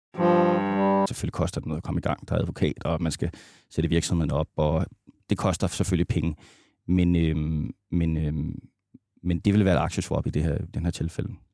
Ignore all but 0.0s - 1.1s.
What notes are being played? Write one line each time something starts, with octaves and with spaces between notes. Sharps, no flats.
G2 F3
F3
G3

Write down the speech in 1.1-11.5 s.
Selvfølgelig koster det noget at komme i gang. Der er advokat, og man skal sætte virksomheden op, og det koster selvfølgelig penge. Men, øh, men, øh, men det vil være et aktieswap i det her, den her tilfælde.